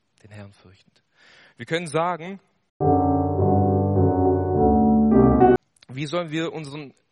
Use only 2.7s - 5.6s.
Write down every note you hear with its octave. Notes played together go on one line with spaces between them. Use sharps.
F#2 D3 G4
G2 D3 F#4
G4
F#2 D3 F#4
F#4
D2 D3
C2 B2 G4
F#4